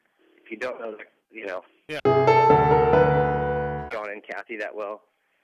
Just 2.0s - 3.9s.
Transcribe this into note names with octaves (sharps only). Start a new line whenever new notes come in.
C3 G#4
A4
D2 A4
A#4
D2 B4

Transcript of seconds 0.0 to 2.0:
if you don't know, you know, Yeah.